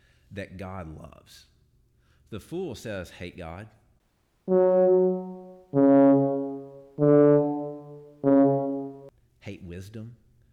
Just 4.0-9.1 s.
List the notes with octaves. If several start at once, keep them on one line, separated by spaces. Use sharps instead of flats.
F#3
C#3
D3
C#3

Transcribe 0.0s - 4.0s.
that God loves. The fool says, hate God,